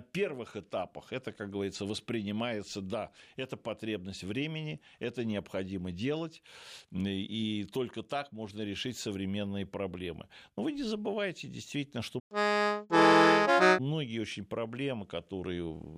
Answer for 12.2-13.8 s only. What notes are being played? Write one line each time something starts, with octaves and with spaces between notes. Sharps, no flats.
G#3
E3 G#3 A4
C#4 F4
F#3 D#4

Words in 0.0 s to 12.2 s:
первых этапах это, как говорится, воспринимается, да, это потребность времени, это необходимо делать, и только так можно решить современные проблемы. Но вы не забывайте действительно, что